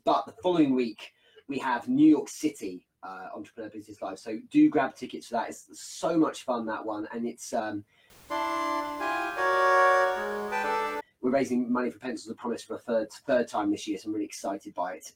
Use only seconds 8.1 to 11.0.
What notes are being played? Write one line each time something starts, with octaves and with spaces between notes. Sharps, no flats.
D4 E4 D5 C6
E4 F4 G4 G#5
F#4 A#4 C#5 D5
G#3
B4 G5 A5
D4 A4 D5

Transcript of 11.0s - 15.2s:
we're raising money for Pencils of Promise for a third third time this year. So I'm really excited by it.